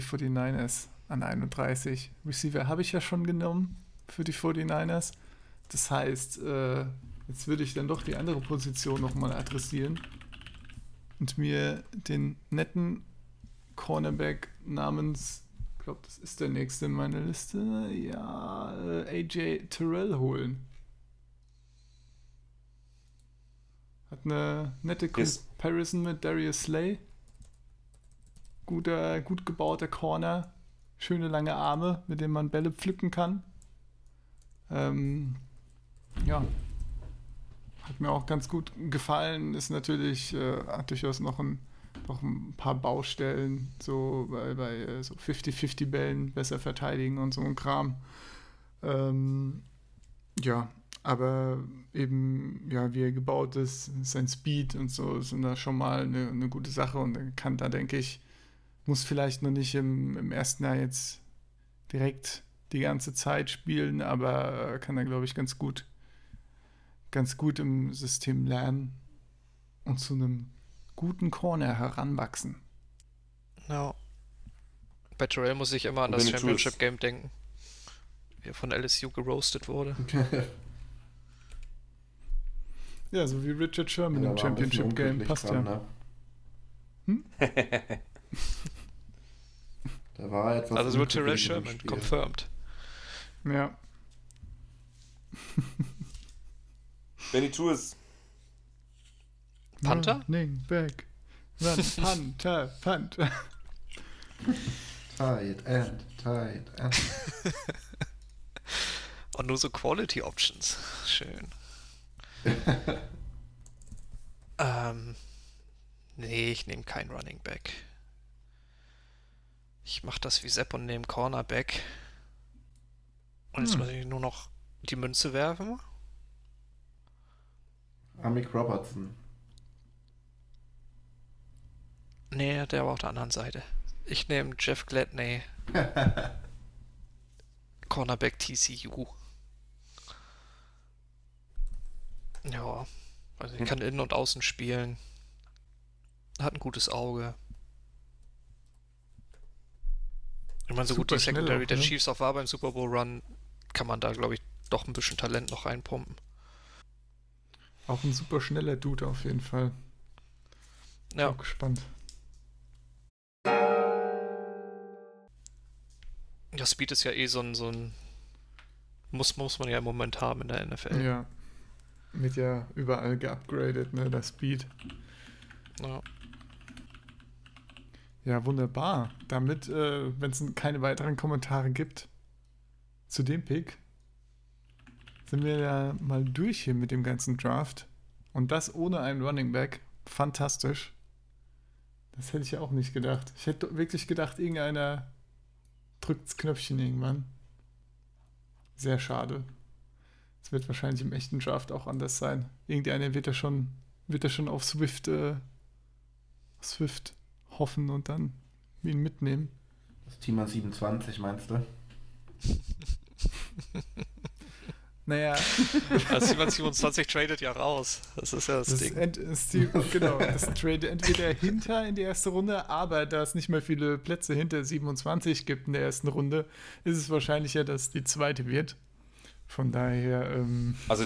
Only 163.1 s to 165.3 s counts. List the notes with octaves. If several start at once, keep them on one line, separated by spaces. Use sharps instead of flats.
G3 G#3 A#4 F#5 G#5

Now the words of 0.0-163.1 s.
49ers an 31. Receiver habe ich ja schon genommen für die 49ers. Das heißt, äh, jetzt würde ich dann doch die andere Position nochmal adressieren und mir den netten Cornerback namens, ich glaube, das ist der nächste in meiner Liste, ja, äh, AJ Terrell holen. Hat eine nette Comparison yes. mit Darius Slay. Guter, gut gebauter Corner. Schöne lange Arme, mit denen man Bälle pflücken kann. Ähm, ja. Hat mir auch ganz gut gefallen. Ist natürlich, äh, hat durchaus noch ein, noch ein paar Baustellen, so bei, bei äh, so 50-50 Bällen besser verteidigen und so ein Kram. Ähm, ja, aber eben, ja, wie er gebaut ist, sein Speed und so sind da schon mal eine, eine gute Sache und er kann da, denke ich, muss vielleicht noch nicht im, im ersten Jahr jetzt direkt die ganze Zeit spielen, aber kann er, glaube ich, ganz gut, ganz gut im System lernen und zu einem guten Corner heranwachsen. Ja. Bei Terrell muss ich immer an das Championship Game denken. Wie er von LSU geroastet wurde. Ja, so wie Richard Sherman ja, im Championship Game. Passt dran, ja. Ne? Hm? da war etwas. Also so Terrell Sherman, confirmed. Ja. Benny Tours. Panther? Running back. Run, Panther, Panther. tight end, tight end. Und nur so Quality Options. Schön. ähm, nee, ich nehme keinen Running Back. Ich mache das wie Sepp und nehme Cornerback. Und jetzt hm. muss ich nur noch die Münze werfen. Amik Robertson. Nee, der war auf der anderen Seite. Ich nehme Jeff Gladney. Cornerback TCU. Ja, also ich kann innen und außen spielen. Hat ein gutes Auge. Ich meine, so Super gut die Secondary auch, der ne? Chiefs auch war beim Super Bowl Run, kann man da, glaube ich, doch ein bisschen Talent noch reinpumpen. Auch ein super schneller Dude auf jeden Fall. Ja. Auch gespannt.